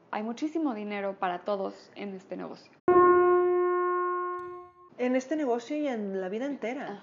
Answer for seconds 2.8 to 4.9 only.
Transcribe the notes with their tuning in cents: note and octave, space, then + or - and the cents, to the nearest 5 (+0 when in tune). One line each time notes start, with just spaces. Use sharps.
F4 +40